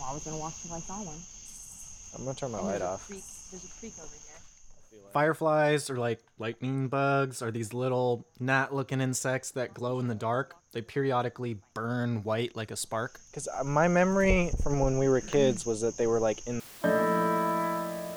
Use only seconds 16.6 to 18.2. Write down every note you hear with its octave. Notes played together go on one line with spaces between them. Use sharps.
A#1 A3 E4 D5 D#5 G6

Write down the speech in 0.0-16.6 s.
Well, I was gonna walk till I saw one. I'm gonna turn my And light there's a off. creek. There's a creek over here. Fireflies are like lightning bugs, are these little gnat looking insects that glow in the dark. They periodically burn white like a spark. Because uh, my memory from when we were kids was that they were like in